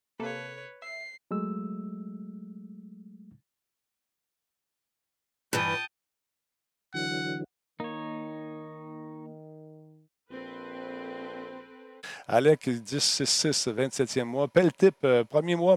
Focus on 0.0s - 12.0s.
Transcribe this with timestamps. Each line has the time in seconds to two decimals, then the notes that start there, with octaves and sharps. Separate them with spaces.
0.20 C3 A#3 A4 B4 C#5
0.82 E5 C7
1.31 F#3 G#3 A3 E6
5.53 G2 E3 G5 A5 D#6
6.94 D3 E3 F#3 F#5
7.80 D#3 A#3 D#4 C#5
10.31 A#1 C4 A4 B4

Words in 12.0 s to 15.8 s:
Alec, 1066, 27e mois. Peltip, euh, premier mois.